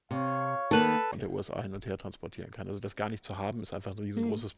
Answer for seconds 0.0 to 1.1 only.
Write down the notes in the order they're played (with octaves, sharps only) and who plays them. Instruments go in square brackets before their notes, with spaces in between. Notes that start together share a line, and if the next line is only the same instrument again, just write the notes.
[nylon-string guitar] C3 [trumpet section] C#5 F5
[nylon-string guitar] D#3 A#3 [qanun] A4 B4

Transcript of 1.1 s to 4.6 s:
und der USA hin und her transportieren kann. Also das gar nicht zu haben, ist einfach ein riesengroßes mhm.